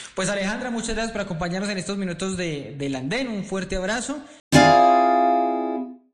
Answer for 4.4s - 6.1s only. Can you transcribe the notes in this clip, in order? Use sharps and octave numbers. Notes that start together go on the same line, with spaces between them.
C4 E4 F4 G#4 D5 F5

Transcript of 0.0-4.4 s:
Pues Alejandra, muchas gracias por acompañarnos en estos minutos de, del andén, un fuerte abrazo